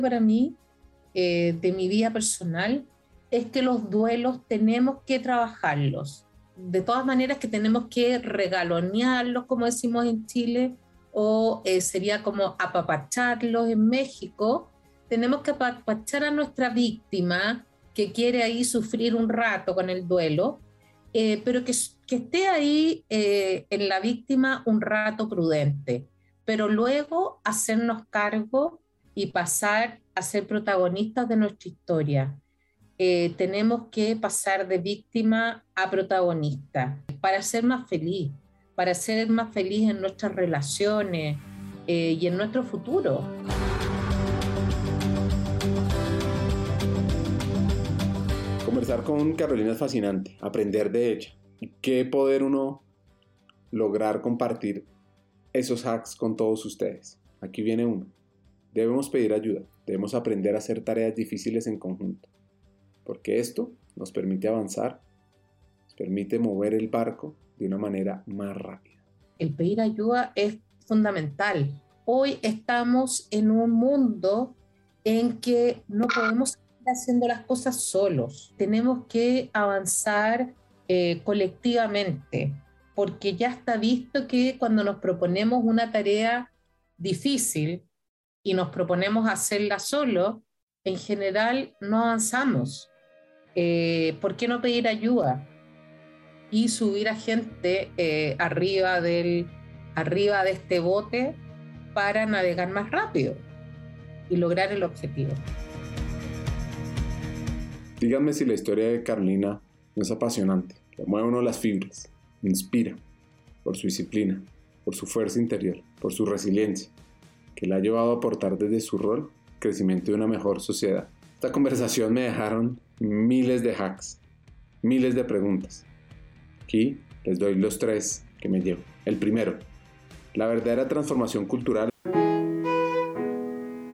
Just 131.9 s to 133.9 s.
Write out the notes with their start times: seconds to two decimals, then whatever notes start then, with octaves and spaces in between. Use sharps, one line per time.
132.05 F#3
132.13 E3 G#3 G#4
132.64 B4
133.15 G#3 B3